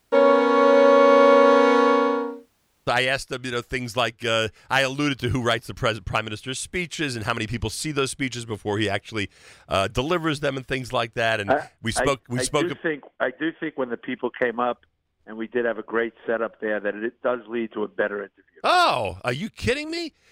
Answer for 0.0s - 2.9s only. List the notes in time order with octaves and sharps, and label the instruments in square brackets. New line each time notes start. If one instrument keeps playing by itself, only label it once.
[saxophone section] B3 C#4 A#4 C#5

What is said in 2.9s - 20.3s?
I asked them, you know, things like uh, I alluded to who writes the pres- prime minister's speeches and how many people see those speeches before he actually uh, delivers them and things like that. And I, we spoke. I, we I spoke. Do think, I do think when the people came up and we did have a great setup there, that it does lead to a better interview. Oh, are you kidding me?